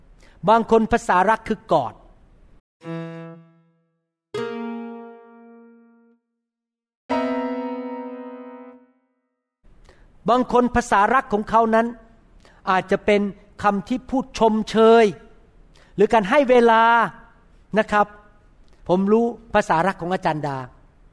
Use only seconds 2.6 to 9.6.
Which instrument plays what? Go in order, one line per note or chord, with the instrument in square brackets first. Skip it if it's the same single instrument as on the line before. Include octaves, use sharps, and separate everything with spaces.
[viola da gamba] E3
[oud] A#3 G#4
[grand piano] B3 C4 D#5 E5 A#5